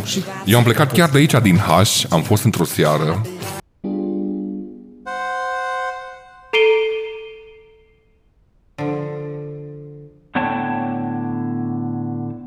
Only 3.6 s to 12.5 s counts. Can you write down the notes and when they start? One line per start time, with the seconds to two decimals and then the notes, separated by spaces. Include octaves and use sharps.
3.84 G3 B3 D4 F4 G4 G#4
5.06 C5 F#5
6.53 A4 A#5 C7 D7 D#7 G7
8.78 D3 F3
10.35 A2 D3 B3 C#5 G5 A5